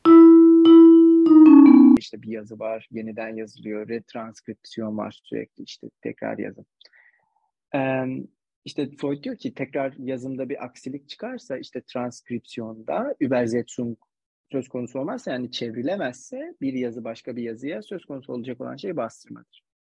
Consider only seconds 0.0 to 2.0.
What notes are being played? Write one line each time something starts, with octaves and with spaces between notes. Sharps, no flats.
E4
E4
D#4
C#4
B3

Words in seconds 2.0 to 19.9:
işte bir yazı var yeniden yazılıyor retranskripsiyon var sürekli işte tekrar yazım. E, işte Freud diyor ki tekrar yazımda bir aksilik çıkarsa işte transkripsiyonda Übersetzung söz konusu olmazsa yani çevrilemezse bir yazı başka bir yazıya söz konusu olacak olan şey bastırmadır.